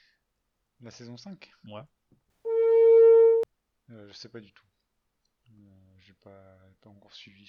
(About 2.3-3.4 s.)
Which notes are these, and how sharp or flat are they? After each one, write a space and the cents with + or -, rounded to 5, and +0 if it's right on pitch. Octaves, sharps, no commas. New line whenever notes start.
A#4 -40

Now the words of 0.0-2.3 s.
La saison 5 Ouais.